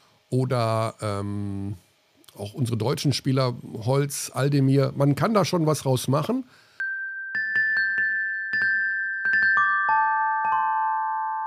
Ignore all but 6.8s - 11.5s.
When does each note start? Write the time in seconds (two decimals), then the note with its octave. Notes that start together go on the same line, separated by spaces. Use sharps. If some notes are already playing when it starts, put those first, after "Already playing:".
Already playing: G6
7.35 A6
7.56 A6
7.77 G6
7.98 A6
8.53 A6
8.62 G6
9.25 G6
9.33 A6
9.43 G6
9.57 D6
9.89 A5
10.45 A5
10.52 C6